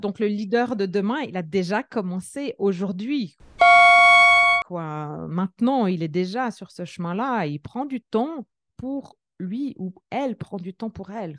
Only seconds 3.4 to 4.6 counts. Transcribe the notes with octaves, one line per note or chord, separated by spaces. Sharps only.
F5 C#6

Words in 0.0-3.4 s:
Donc, le leader de demain, il a déjà commencé aujourd'hui.